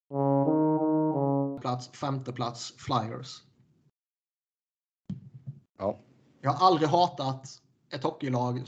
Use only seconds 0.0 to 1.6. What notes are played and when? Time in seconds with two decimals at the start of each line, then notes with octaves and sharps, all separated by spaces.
0.12 C#3
0.46 D#3
0.79 D#3
1.13 C#3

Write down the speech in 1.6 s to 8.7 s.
plats, femte plats Flyers. Ja. Jag har aldrig hatat ett hockeylag